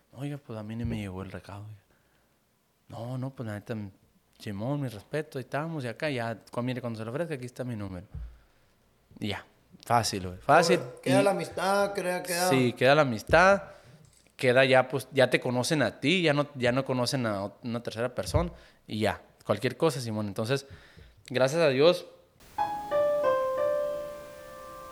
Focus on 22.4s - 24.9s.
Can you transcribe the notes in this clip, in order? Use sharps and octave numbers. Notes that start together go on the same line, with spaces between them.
G#5
D5
C5
D5